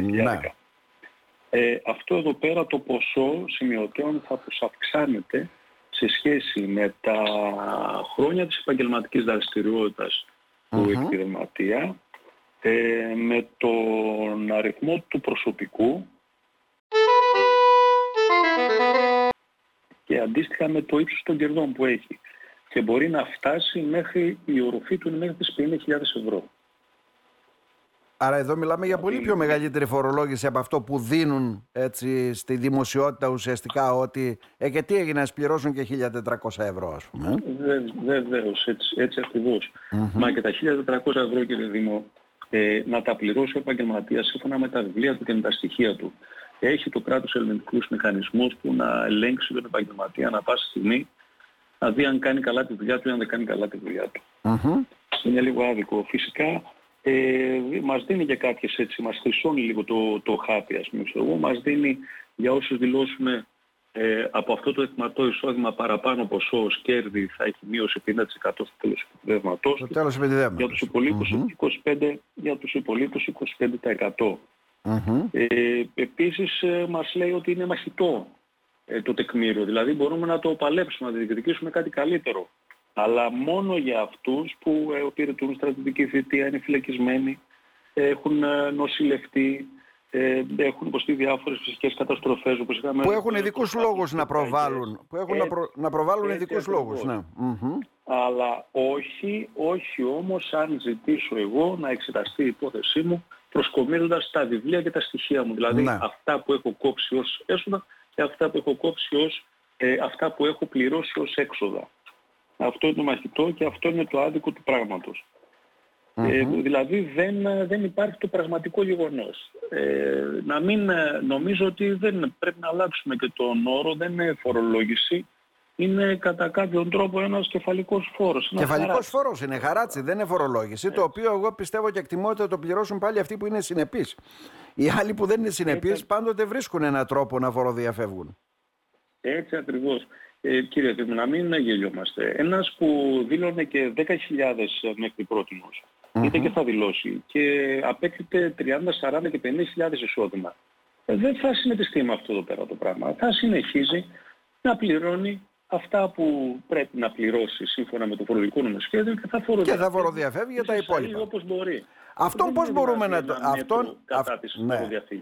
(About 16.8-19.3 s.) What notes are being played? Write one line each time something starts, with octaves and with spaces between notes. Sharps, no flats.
A4
B4
B4
G4 B4
A4
F4
E4
B3
A3
B3
C4
B3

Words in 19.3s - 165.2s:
και αντίστοιχα με το ύψος των κερδών που έχει. Και μπορεί να φτάσει μέχρι, η οροφή του μέχρι τις 50.000 ευρώ. Άρα εδώ μιλάμε για πολύ πιο μεγαλύτερη φορολόγηση από αυτό που δίνουν έτσι, στη δημοσιότητα ουσιαστικά ότι ε, και τι έγινε να πληρώσουν και 1.400 ευρώ ας πούμε. Βεβαίως, έτσι, έτσι Μα και τα 1.400 ευρώ κύριε Δήμο ε, να τα πληρώσει ο επαγγελματίας σύμφωνα με τα βιβλία του και με τα στοιχεία του. Έχει το κράτος ελεγκτικούς μηχανισμούς που να ελέγξει τον επαγγελματία να πάση στιγμή να δει αν κάνει καλά τη δουλειά του ή αν δεν κάνει καλά τη δουλειά του. Είναι λίγο άδικο. Φυσικά ε, μας δίνει και κάποιες έτσι, μας χρυσώνει λίγο το, το χάπι ας πούμε. Εγώ, μας δίνει για όσους δηλώσουμε ε, από αυτό το εκματό εισόδημα παραπάνω ποσό ως κέρδη θα έχει μείωση 50% στο τέλος του επιδεύματος. Στο τέλος του Για τους υπολείπους mm-hmm. 25%. Για τους υπολείπους 25%. Mm-hmm. Ε, επίσης ε, μας λέει ότι είναι μαχητό ε, το τεκμήριο. Δηλαδή μπορούμε να το παλέψουμε, να διεκδικήσουμε κάτι καλύτερο. Αλλά μόνο για αυτούς που ε, υπηρετούν στρατιωτική θητεία, είναι φυλακισμένοι, έχουν ε, νοσηλευτεί, ε, έχουν υποστεί διάφορες φυσικές καταστροφές όπως είχαμε... Που έχουν ειδικούς λόγους να προβάλλουν, που έχουν να, προ, να προβάλλουν ειδικούς λόγους, ναι. Αλλά όχι, όχι όμως αν ζητήσω εγώ να εξεταστεί η υπόθεσή μου προσκομίζοντας τα βιβλία και τα στοιχεία μου. Δηλαδή ναι. αυτά που έχω κόψει ως έσοδα και αυτά που έχω κόψει ως ε, αυτά που έχω πληρώσει ως έξοδα. Αυτό είναι το μαχητό και αυτό είναι το άδικο του πράγματος. Ε, δηλαδή δεν, δεν υπάρχει το πραγματικό γεγονός. Ε, να μην ε, νομίζω ότι δεν πρέπει να αλλάξουμε και τον όρο, δεν είναι φορολόγηση, είναι κατά κάποιον τρόπο ένας κεφαλικός φόρος. Κεφαλικός φόρος είναι χαράτσι, δεν είναι φορολόγηση, το οποίο εγώ πιστεύω και εκτιμώ ότι θα το πληρώσουν πάλι αυτοί που είναι συνεπείς. Οι άλλοι που δεν είναι συνεπείς πάντοτε βρίσκουν έναν τρόπο να φοροδιαφεύγουν. Έτσι ακριβώς. Ε, κύριε Δήμου, να μην γελιόμαστε. Ένας που δήλωνε και 10.000 μέχρι πρώτη είτε και θα δηλώσει και απέκτηται 30, 40 και 50.000 εισόδημα. Ε, δεν θα συνεχιστεί με αυτό εδώ πέρα το πράγμα. Θα συνεχίζει να πληρώνει αυτά που πρέπει να πληρώσει σύμφωνα με το φορολογικό νομοσχέδιο και θα φοροδιαφεύγει. Και θα φοροδιαφεύγει για τα υπόλοιπα. Όπως μπορεί. Αυτόν πώς μπορούμε να το... Αυτόν... Κατά της ναι.